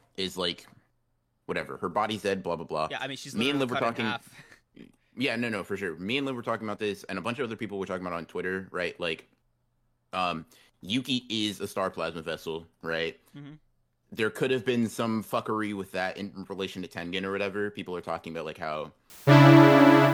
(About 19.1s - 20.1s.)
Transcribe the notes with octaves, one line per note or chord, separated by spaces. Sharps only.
C#3 D4 E4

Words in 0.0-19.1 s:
is like whatever. Her body's dead, blah blah blah. Yeah, I mean she's me and Liv were talking. Yeah, no, no, for sure. Me and Liv were talking about this, and a bunch of other people were talking about on Twitter, right? Like, um, Yuki is a star plasma vessel, right? Mm-hmm. There could have been some fuckery with that in relation to Tengen or whatever. People are talking about like how